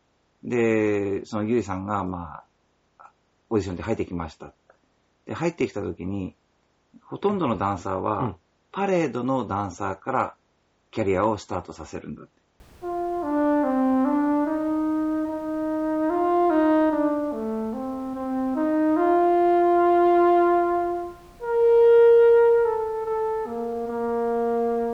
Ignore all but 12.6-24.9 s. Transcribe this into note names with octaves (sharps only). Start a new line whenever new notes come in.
F4
D4
C4
D4
D#4
D#4
F4
D#4
D4
A3
C4
C4
D#4
F4
A#4
A4
A4
A#3
A#3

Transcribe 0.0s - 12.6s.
で、そのゆりさんが、まあ、オーディションで入ってきました。で、入ってきた時に、ほとんどのダンサーは、うんパレードのダンサーからキャリアをスタートさせるんだって。